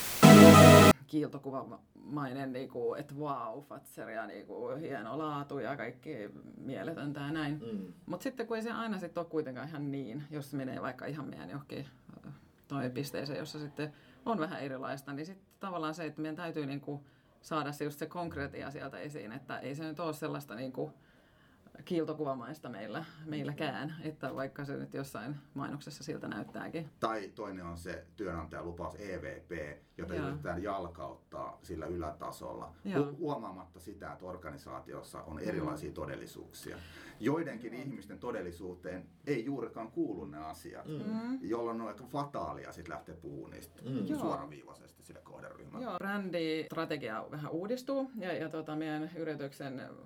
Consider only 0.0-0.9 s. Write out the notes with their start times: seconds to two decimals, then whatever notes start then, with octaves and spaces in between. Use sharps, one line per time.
0.23 G2 D#3 G#3 B3 E5
0.54 D#5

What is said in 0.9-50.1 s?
kiiltokuvamainen, niinku, että wow, Fatseria, niinku, hieno laatu ja kaikki mieletöntä ja näin. Mm. Mutta sitten kun ei se aina sit ole kuitenkaan ihan niin, jos se menee vaikka ihan meidän johonkin pisteeseen, jossa sitten on vähän erilaista, niin sitten tavallaan se, että meidän täytyy niinku, saada se just se konkreettia sieltä esiin, että ei se nyt ole sellaista niinku, kiiltokuvamaista meillä, meilläkään, että vaikka se nyt jossain mainoksessa siltä näyttääkin. Tai toinen on se työnantajalupaus EVP, jota Joo. yritetään jalkauttaa sillä ylätasolla, Joo. huomaamatta sitä, että organisaatiossa on erilaisia mm. todellisuuksia. Joidenkin mm. ihmisten todellisuuteen ei juurikaan kuulu ne asiat, mm. jolloin on aika fataalia sitten lähteä puhumaan niistä mm. suoraviivaisesti sille kohderyhmälle. Joo, brändistrategia vähän uudistuu ja, ja tuota, meidän yrityksen